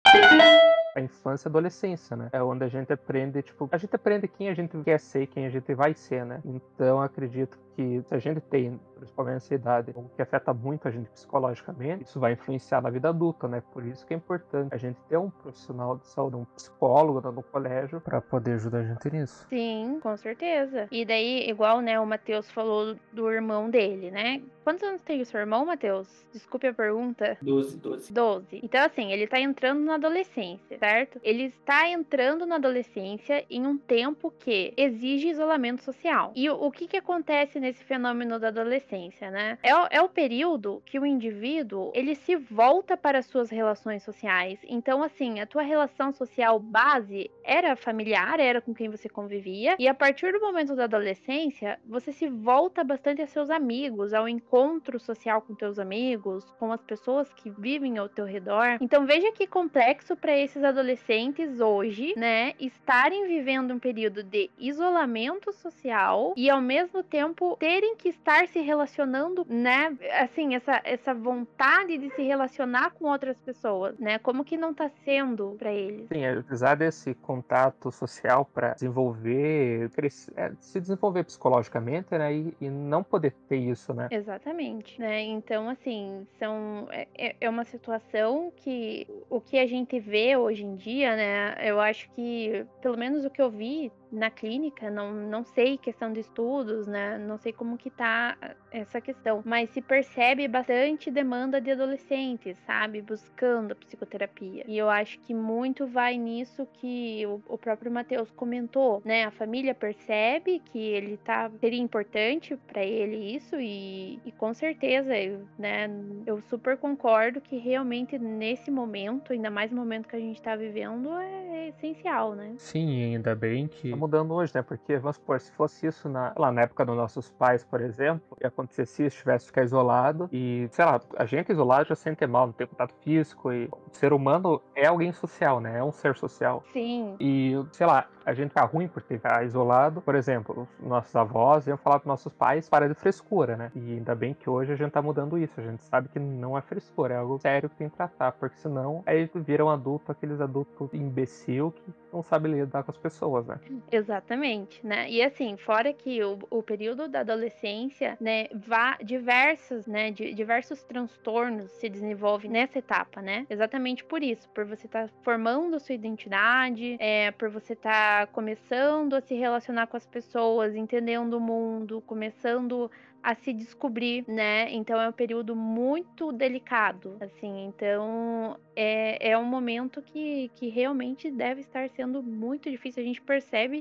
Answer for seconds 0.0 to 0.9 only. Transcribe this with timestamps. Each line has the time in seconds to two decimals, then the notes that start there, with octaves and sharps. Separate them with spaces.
0.06 G5
0.15 G#4
0.23 F#5
0.31 D#4
0.39 E5